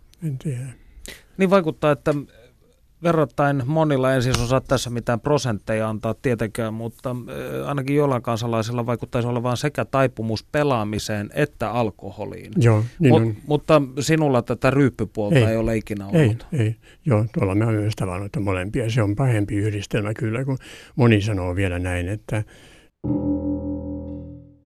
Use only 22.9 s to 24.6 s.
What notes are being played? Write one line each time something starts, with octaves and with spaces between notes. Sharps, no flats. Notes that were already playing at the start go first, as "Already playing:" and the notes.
E1 D4